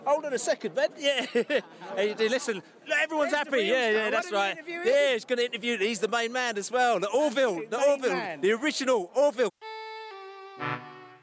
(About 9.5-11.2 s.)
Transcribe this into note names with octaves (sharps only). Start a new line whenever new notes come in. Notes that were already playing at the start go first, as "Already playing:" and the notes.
A4
G4
B2 D3 F#4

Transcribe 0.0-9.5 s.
Hold on a second, man. Yeah. Hey, listen. Everyone's happy. Yeah, yeah, that's right. Yeah, he's going to interview. He's the main man as well. The Orville, the Orville, man. the original Orville.